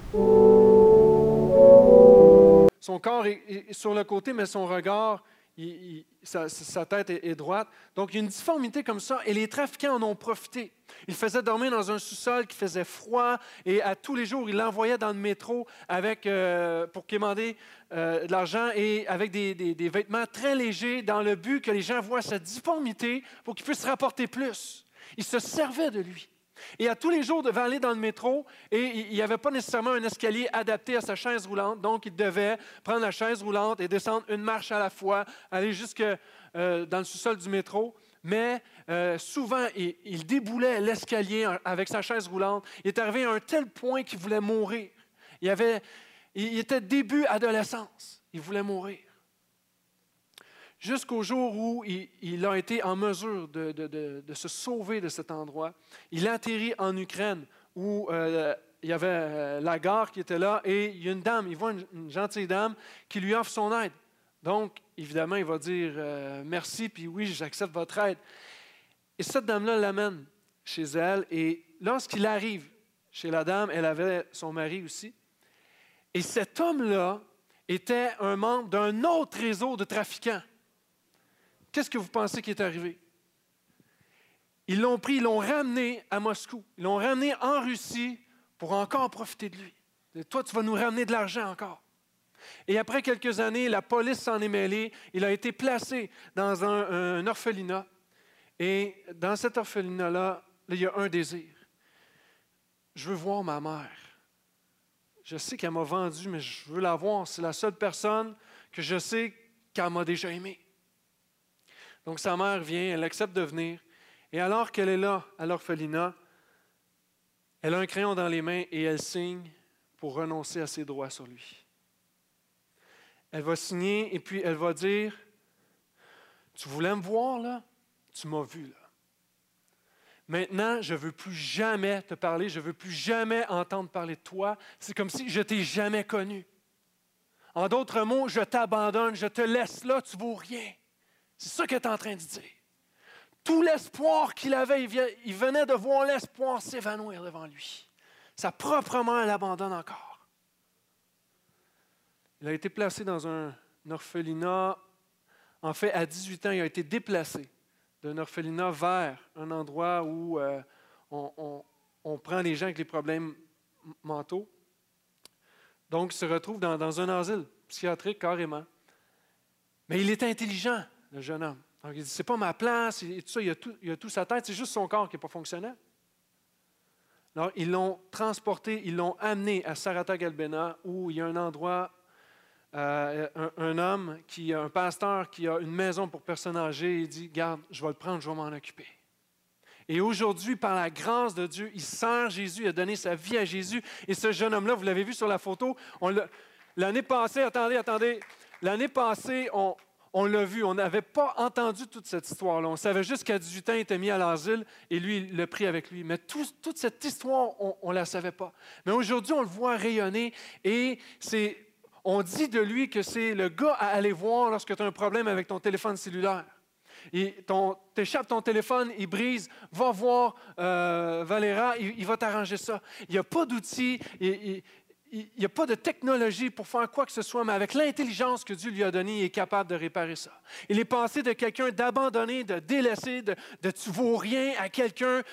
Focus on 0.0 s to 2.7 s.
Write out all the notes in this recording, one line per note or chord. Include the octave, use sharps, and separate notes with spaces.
B2 G3 F#4 A4
F#2 D3 F#3 A3
B2 F#3 A3 A4 C#5
G4 B4
G2 E3 G3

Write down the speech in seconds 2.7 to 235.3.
Son corps est sur le côté, mais son regard sa, tête est, droite. Donc, il y a une difformité comme ça, et les trafiquants en ont profité. Ils faisaient dormir dans un sous-sol qui faisait froid, et à tous les jours, ils l'envoyaient dans le métro avec, euh, pour quémander euh, de l'argent et avec des, vêtements très légers, dans le but que les gens voient cette difformité pour qu'ils puissent rapporter plus. Ils se servaient de lui. Et à tous les jours, devait aller dans le métro et il n'y avait pas nécessairement un escalier adapté à sa chaise roulante. Donc, il devait prendre la chaise roulante et descendre une marche à la fois, aller jusque euh, dans le sous-sol du métro. Mais euh, souvent, il, déboulait l'escalier avec sa chaise roulante. Il est arrivé à un tel point qu'il voulait mourir. Il, était début adolescence. Il voulait mourir jusqu'au jour où il, a été en mesure de, se sauver de cet endroit. Il atterrit en Ukraine où euh, il y avait euh, la gare qui était là et il y a une dame, il voit une, gentille dame qui lui offre son aide. Donc, évidemment, il va dire euh, merci, puis oui, j'accepte votre aide. Et cette dame-là l'amène chez elle et lorsqu'il arrive chez la dame, elle avait son mari aussi. Et cet homme-là était un membre d'un autre réseau de trafiquants. Qu'est-ce que vous pensez qui est arrivé? Ils l'ont pris, ils l'ont ramené à Moscou. Ils l'ont ramené en Russie pour encore profiter de lui. toi, tu vas nous ramener de l'argent encore. Et après quelques années, la police s'en est mêlée. Il a été placé dans un, orphelinat. Et dans cet orphelinat-là, il y a un désir. Je veux voir ma mère. Je sais qu'elle m'a vendu, mais je veux la voir. C'est la seule personne que je sais qu'elle m'a déjà aimé. Donc sa mère vient, elle accepte de venir. Et alors qu'elle est là, à l'orphelinat, elle a un crayon dans les mains et elle signe pour renoncer à ses droits sur lui. elle va signer et puis elle va dire, tu voulais me voir là, tu m'as vu là. Maintenant, je ne veux plus jamais te parler, je ne veux plus jamais entendre parler de toi. C'est comme si je t'ai jamais connu. En d'autres mots, je t'abandonne, je te laisse là, tu ne vaux rien. C'est ça qu'elle est en train de dire. Tout l'espoir qu'il avait, il venait de voir l'espoir s'évanouir devant lui. Sa propre mère l'abandonne encore. Il a été placé dans un orphelinat. En fait, à 18 ans, il a été déplacé d'un orphelinat vers un endroit où euh, on, prend les gens avec les problèmes mentaux. Donc, il se retrouve dans, un asile psychiatrique carrément. Mais il était intelligent, le jeune homme. Donc, il dit, c'est pas ma place, et tout ça, il a tout, il a tout sa tête, c'est juste son corps qui n'est pas fonctionnel. Alors, ils l'ont transporté, ils l'ont amené à Sarata Galbena, où il y a un endroit euh, un, homme, qui, un pasteur qui a une maison pour personnes âgées, il dit, garde, je vais le prendre, je vais m'en occuper. Et aujourd'hui, par la grâce de Dieu, il sert Jésus, il a donné sa vie à Jésus. Et ce jeune homme-là, vous l'avez vu sur la photo, l'année passée, attendez, attendez, l'année passée, on, on l'a vu, on n'avait pas entendu toute cette histoire-là. On savait juste qu'à 18 ans, il était mis à l'asile et lui, il l'a pris avec lui. Mais toute cette histoire, on ne la savait pas. Mais aujourd'hui, on le voit rayonner et c'est on dit de lui que c'est le gars à aller voir lorsque tu as un problème avec ton téléphone cellulaire. Tu échappes ton téléphone, il brise, va voir euh, Valéra, il, va t'arranger ça. Il n'y a pas d'outils, il n'y a pas de technologie pour faire quoi que ce soit, mais avec l'intelligence que Dieu lui a donnée, il est capable de réparer ça. Il est passé de quelqu'un d'abandonné, de délaissé, de, de tu vaux rien à quelqu'un